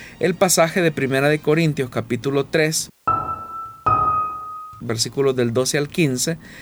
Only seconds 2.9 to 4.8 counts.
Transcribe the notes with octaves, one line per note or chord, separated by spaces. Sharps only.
E6
D#6